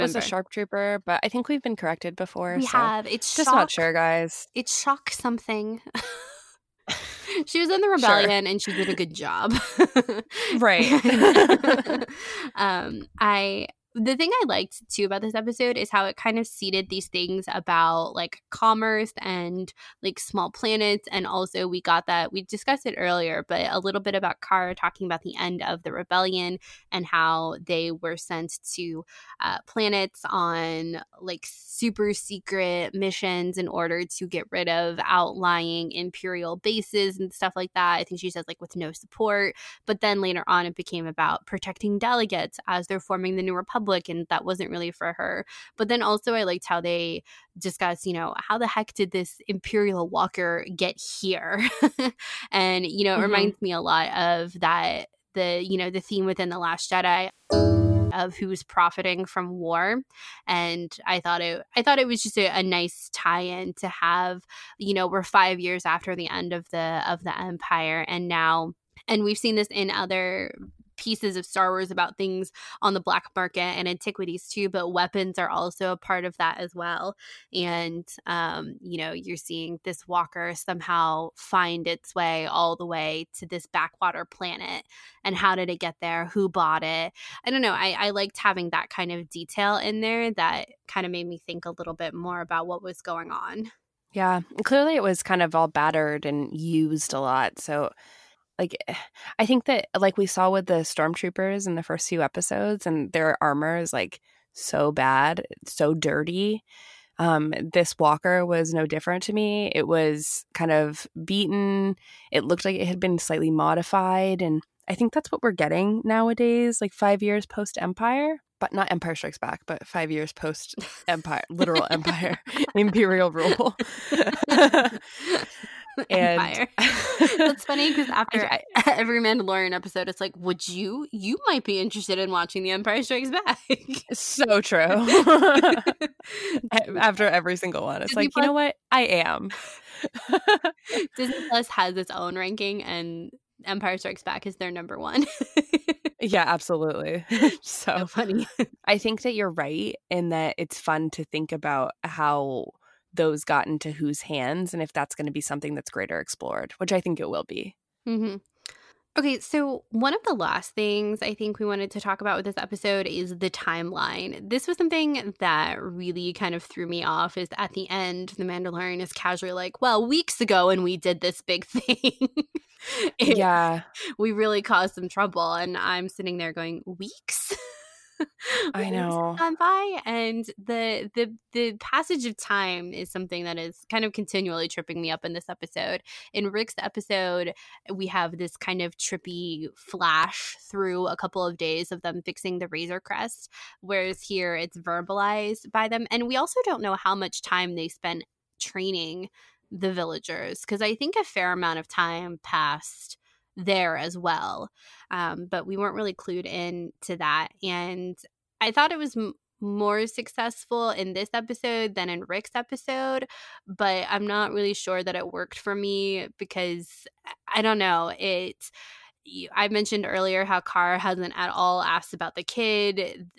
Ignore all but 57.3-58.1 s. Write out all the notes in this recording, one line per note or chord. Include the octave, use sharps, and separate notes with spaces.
F2 G#2 E4 G#4 D5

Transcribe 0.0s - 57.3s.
it was a sharp trooper, but I think we've been corrected before. We so. have. It's just shock, not sure, guys. It's shock something. she was in the rebellion sure. and she did a good job. right. um, I the thing I liked too about this episode is how it kind of seeded these things about like commerce and like small planets. And also, we got that we discussed it earlier, but a little bit about Cara talking about the end of the rebellion and how they were sent to uh, planets on like super secret missions in order to get rid of outlying imperial bases and stuff like that. I think she says like with no support. But then later on, it became about protecting delegates as they're forming the new republic public and that wasn't really for her. But then also I liked how they discuss, you know, how the heck did this Imperial Walker get here? and, you know, it mm-hmm. reminds me a lot of that the you know the theme within the Last Jedi